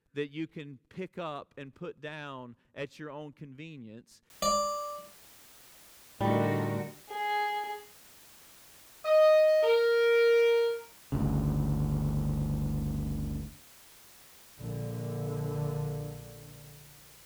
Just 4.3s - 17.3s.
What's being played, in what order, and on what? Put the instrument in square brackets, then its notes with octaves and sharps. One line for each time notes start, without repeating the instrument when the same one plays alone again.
[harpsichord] D5
[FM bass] A2 [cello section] D3 F#4 A#4 [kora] G3 [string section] A3 D4 D#4
[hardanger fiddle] G#4
[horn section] D#5
A#4
[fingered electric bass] G1 D2 C#3
[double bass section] A#1 D3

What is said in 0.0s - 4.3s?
that you can pick up and put down at your own convenience.